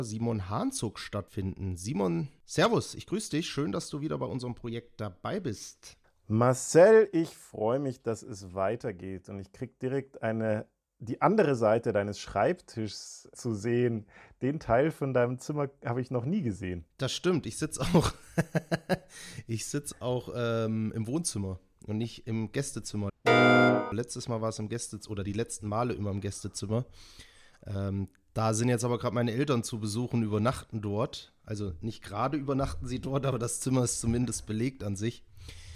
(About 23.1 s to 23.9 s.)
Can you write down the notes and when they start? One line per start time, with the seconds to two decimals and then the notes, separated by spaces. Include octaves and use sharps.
23.26 G#2 B2 B3 G4 A#4 F5